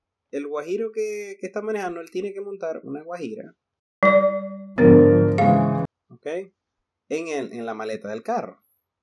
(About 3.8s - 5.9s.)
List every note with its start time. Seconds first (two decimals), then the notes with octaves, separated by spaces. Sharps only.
4.03 G3 D5
4.78 G#2 D3 F3 B3 A#4 A6
5.38 C#3 E3 G#3 G#4 F5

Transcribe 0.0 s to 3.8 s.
el guajiro que, que está manejando, él tiene que montar una guajira,